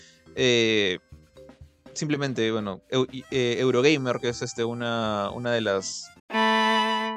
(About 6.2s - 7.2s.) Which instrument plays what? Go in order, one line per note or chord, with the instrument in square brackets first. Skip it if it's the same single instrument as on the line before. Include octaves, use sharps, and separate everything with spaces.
[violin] A3 B5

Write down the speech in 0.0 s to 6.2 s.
eh, simplemente, bueno, eh, Eurogamer, que es este, una, de las